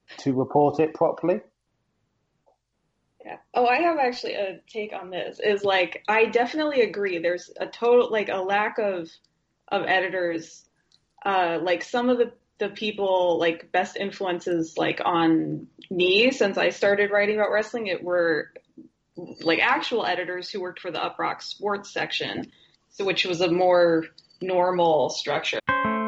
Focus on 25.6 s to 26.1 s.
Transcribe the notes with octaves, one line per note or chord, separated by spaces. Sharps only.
C#4 C5
A3